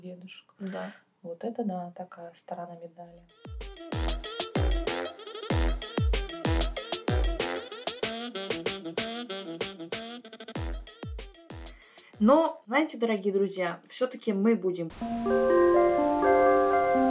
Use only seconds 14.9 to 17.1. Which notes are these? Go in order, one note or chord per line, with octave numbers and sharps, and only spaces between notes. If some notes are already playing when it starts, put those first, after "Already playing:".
A#3
G4 C5
F4
D5 F5
D4
G4 C5 F5
G4
C5 F5
C4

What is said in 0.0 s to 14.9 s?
дедушек. да. Вот это, да, такая сторона медали. Но, знаете, дорогие друзья, все-таки мы будем